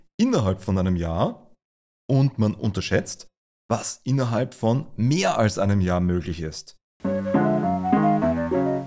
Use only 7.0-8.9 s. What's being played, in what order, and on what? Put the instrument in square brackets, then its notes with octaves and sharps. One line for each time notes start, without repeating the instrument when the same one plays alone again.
[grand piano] G2 [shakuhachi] C#5
[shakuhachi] C#5
[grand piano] D3 F3 G#3
[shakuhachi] E5
[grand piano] F#2 [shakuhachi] F5
[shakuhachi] F#5
[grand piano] D#3 G#3
[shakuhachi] F5
[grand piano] E2 [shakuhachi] E5
[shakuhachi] D5
[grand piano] C#3 F#3 [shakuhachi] C#5
[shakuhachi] D#5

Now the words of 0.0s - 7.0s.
innerhalb von einem Jahr und man unterschätzt, was innerhalb von mehr als einem Jahr möglich ist.